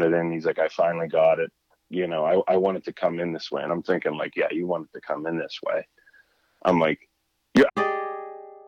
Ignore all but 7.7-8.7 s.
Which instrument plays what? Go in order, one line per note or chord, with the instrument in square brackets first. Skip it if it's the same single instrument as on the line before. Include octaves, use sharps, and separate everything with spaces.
[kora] G4 G#4 D5 D#5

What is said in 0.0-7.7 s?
it in. He's like, I finally got it. You know, I, I want it to come in this way. And I'm thinking like, yeah, you want it to come in this way. I'm like, you're,